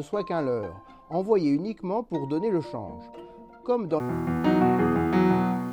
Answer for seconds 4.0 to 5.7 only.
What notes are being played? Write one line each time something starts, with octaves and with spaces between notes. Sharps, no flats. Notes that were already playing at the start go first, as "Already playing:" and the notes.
Already playing: B2
E2
E2
F#3 D#4
B2 F#4
E2 G#4
E2
F#3
B2